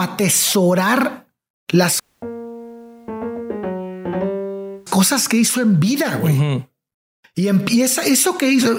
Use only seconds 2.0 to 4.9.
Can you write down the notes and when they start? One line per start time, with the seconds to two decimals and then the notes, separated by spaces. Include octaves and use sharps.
2.22 A#3
3.08 A3
3.22 A#3
3.36 A#3
3.50 G#3
3.63 F#3
4.05 F3
4.13 F#3
4.21 G3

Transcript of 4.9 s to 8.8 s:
cosas que hizo en vida, güey. Uh -huh. Y empieza eso que hizo,